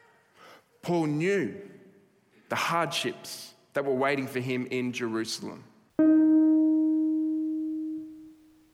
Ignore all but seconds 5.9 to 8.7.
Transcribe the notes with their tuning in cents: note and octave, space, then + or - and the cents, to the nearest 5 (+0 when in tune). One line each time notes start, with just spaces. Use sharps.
D#4 +10